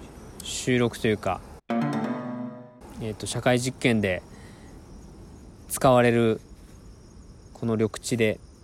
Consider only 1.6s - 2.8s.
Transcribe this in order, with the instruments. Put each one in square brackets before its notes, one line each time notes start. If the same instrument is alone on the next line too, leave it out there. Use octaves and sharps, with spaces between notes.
[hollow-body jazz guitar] A#2
D3
A2
B2